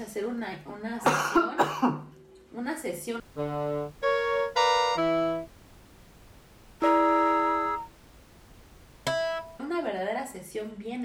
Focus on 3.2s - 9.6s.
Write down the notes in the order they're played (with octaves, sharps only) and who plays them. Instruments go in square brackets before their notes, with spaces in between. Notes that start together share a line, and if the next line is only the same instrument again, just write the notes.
[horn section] D3
A#4 C#5
A#4 B4 D5 F5 A#5
E3 E4
[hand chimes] E4 D5 [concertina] G#4 E6 [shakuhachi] A#5
[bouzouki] E4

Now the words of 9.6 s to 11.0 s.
una verdadera sesión bien